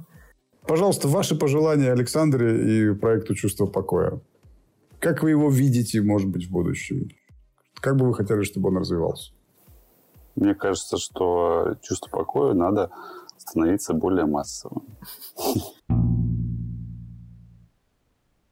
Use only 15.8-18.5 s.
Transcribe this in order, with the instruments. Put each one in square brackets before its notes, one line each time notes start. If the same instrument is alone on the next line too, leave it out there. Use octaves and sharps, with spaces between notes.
[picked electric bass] A#1 E2